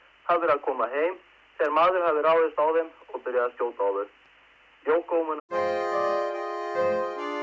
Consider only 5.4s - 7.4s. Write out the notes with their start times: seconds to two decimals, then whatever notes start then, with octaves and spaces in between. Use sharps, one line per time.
5.51 F4 G#4 C5 D#5 G5
5.92 D5
6.33 F4 G#4 D#5 G5
6.75 C5
7.16 D4 F4 G#4 D5 F5